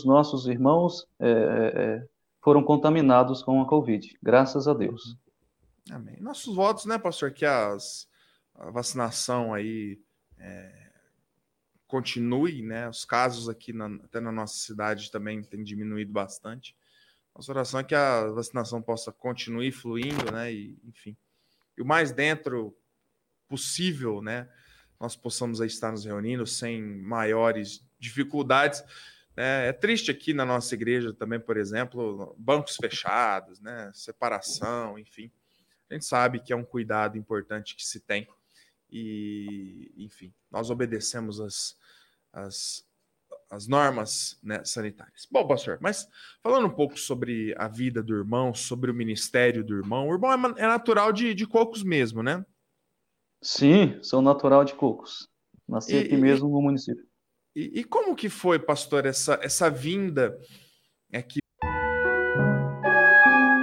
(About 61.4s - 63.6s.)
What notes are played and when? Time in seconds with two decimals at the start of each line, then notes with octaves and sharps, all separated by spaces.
61.62 D#2 B4 A5
62.05 F#4
62.35 C#3 G#3
62.84 F#4 G4 D5 G#5
63.23 C4 G#5 D6